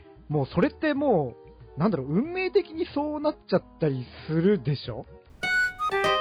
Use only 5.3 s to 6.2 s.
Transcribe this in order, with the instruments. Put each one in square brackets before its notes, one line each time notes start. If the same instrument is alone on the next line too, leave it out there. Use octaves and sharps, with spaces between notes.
[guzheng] F#5 [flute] F#6
[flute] D#6
[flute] G4 [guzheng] A5
[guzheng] C5 D#5